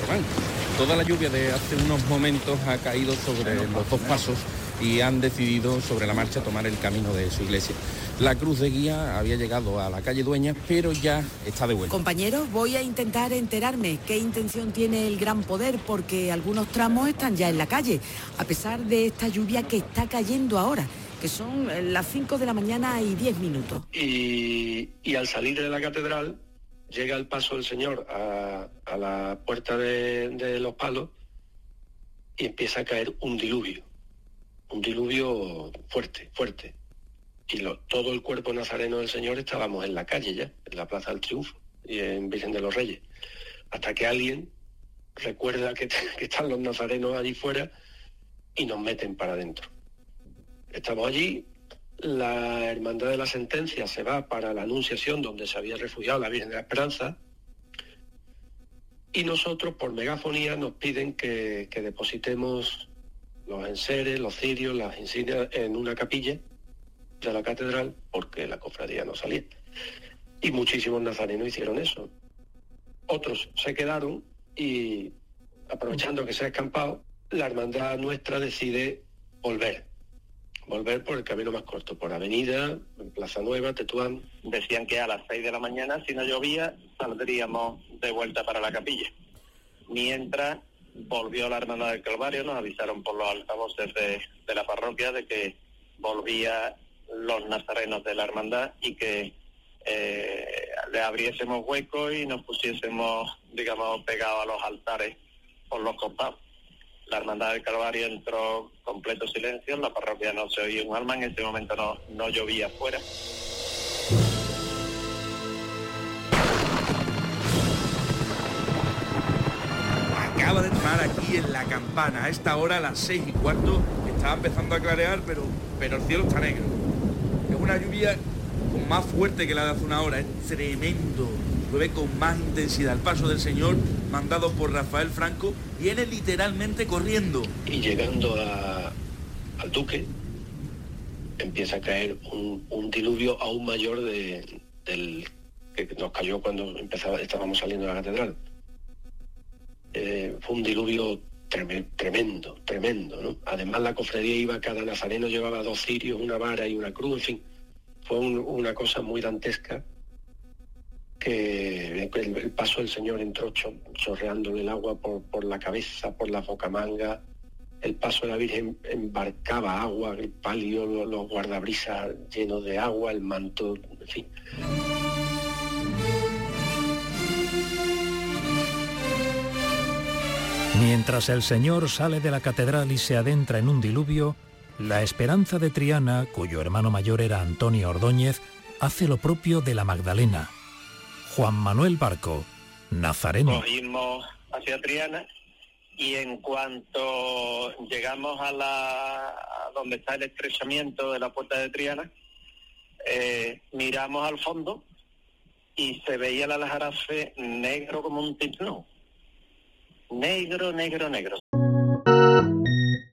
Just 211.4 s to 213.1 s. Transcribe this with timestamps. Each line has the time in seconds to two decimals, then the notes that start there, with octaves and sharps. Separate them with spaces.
211.53 B2 C#4
212.06 C#3 A#3 F#4 A#4 E6 F#6
212.39 G#2 E3
212.66 B2 A#6